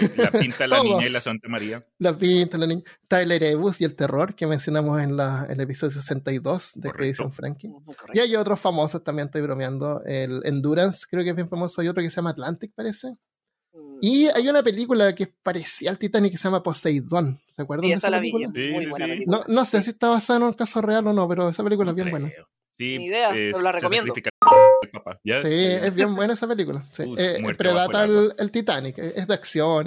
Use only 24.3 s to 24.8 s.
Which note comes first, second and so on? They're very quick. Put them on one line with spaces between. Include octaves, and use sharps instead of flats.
D#6 A#5 C5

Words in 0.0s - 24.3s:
la pinta, la niña y la Santa María. La Pinta, la niña. Tyler Ebus y el terror que mencionamos en la, el episodio 62 de Frankie. Ujú, Y hay otros famosos, también estoy bromeando. El Endurance, creo que es bien famoso. Hay otro que se llama Atlantic, parece. Mm, Y hay una película que es parecida al Titanic que se llama Poseidón. ¿Se acuerdan Sí, de esa la vi. película? Sí, Muy sí, buena sí. película. No, no sé si está basada en un caso real o no, pero esa película es bien buena. Sí, Ni idea, es- pero la se recomiendo. sacrifica